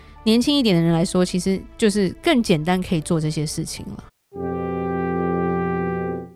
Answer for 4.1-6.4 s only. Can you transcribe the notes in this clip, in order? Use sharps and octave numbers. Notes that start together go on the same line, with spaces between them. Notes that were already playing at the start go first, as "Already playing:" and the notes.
F2 B2 G4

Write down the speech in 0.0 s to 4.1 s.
年轻一点的人来说，其实就是更简单，可以做这些事情了。